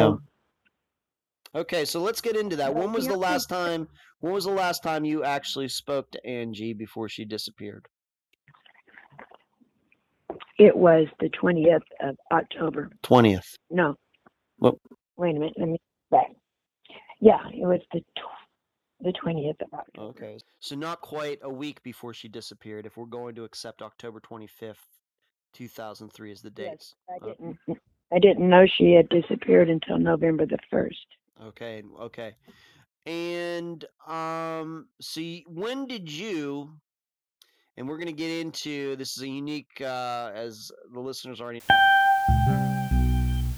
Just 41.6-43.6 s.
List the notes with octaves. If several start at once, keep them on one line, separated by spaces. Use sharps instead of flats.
G5
C#2 A#2
C3 G3
B1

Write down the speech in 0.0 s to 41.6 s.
So, Okay, so let's get into that. When was yeah, the last time? When was the last time you actually spoke to Angie before she disappeared? it was the twentieth of October. Twentieth. No. Well- Wait a minute. Let me back. Yeah, it was the tw- the twentieth of October. Okay. So not quite a week before she disappeared. If we're going to accept October twenty fifth, two thousand three, as the Yes, dates. I Oh. didn't. I didn't know she had disappeared until November the first. Okay. Okay. And um, see, when did you? And we're going to get into this is a unique, uh, as the listeners already